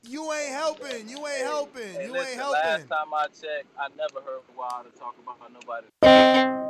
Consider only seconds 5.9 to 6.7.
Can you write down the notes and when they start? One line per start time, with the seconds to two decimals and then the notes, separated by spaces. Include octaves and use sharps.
6.03 C4 D#5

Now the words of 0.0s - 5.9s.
You ain't helping. You ain't helping. Hey, you listen, ain't Last time I checked, I never heard Wilder talk about nobody